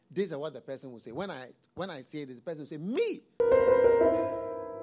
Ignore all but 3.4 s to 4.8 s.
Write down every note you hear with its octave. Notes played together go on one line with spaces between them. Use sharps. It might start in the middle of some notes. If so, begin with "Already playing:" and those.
Already playing: A#4 B4
C5
B4
A#4
E4